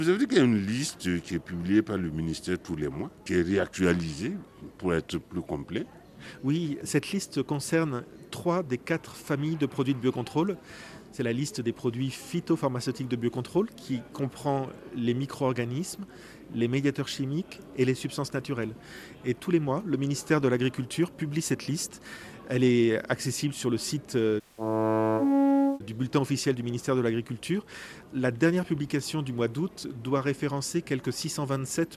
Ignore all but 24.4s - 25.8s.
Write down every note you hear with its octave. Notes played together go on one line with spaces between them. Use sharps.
A2
C#4